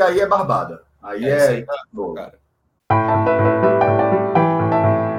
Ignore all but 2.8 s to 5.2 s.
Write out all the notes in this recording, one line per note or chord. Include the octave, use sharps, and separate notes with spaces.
A2 G5 B5
E5 A5
A2
B4 E5
A2
B4 E5
G3 B4 E5
D5 G5
A2
D5 G5
G3
E3 G5 B5
A2
E5 A5
A2